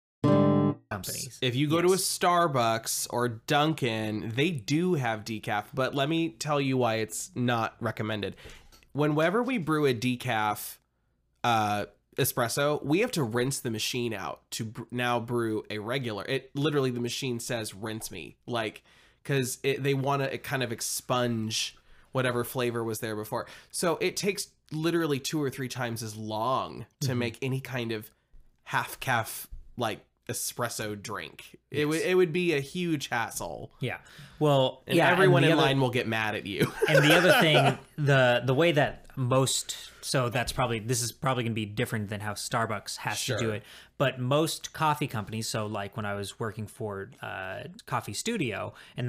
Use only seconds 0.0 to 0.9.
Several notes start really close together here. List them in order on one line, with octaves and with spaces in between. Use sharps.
D3 G3 G#2